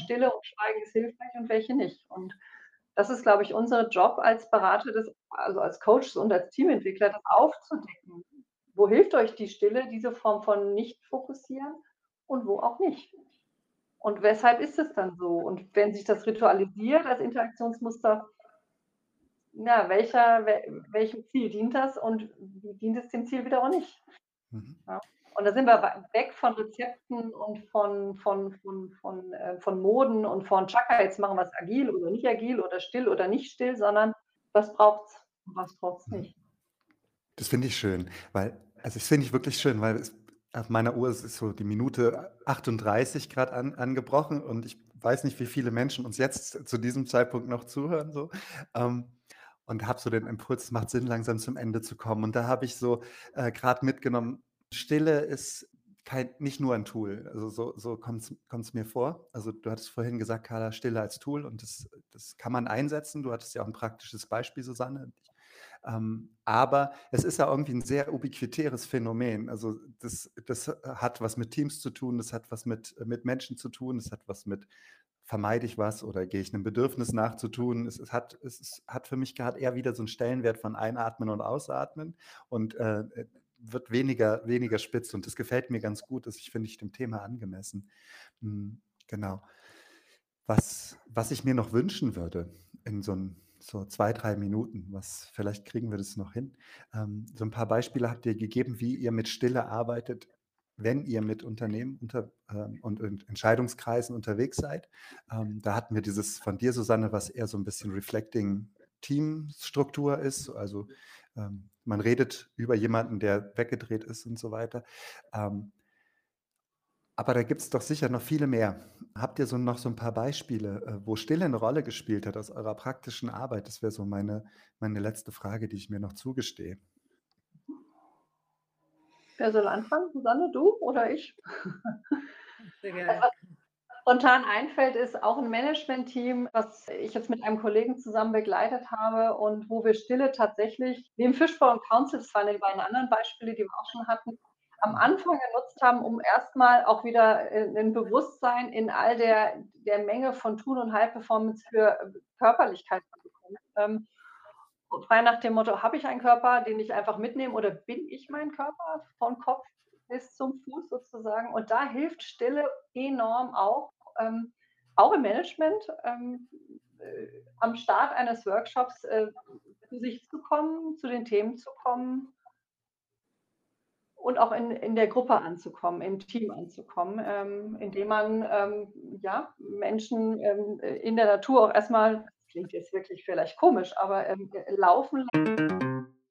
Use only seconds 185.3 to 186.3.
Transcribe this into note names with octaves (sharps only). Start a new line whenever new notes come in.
D#3
A3
D#3
F#2
C3